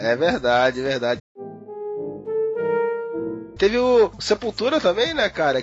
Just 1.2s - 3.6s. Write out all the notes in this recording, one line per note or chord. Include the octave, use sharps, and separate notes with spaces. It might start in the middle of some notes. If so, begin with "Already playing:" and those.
A2 E3 G#3 B3 G4
G#4
G#1 G2 D3 F3
A4
G#2 E3 G3 A#4
B1 A2 F3 E4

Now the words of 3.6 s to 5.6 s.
Teve o Sepultura também, né, cara?